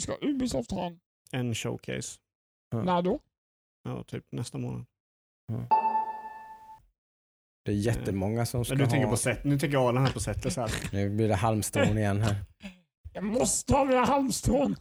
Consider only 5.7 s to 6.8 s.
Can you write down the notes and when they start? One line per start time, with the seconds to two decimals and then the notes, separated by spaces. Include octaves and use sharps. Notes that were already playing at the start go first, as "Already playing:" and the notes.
5.71 A5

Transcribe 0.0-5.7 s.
Ska Ubisoft ha en? En showcase. Ja. När då? Ja, typ nästa månad.